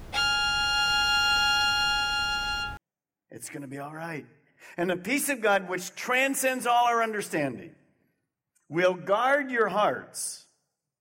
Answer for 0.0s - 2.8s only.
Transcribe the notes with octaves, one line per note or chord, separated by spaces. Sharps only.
G#5 F6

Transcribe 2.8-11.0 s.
It's going to be all right. And the peace of God, which transcends all our understanding, will guard your hearts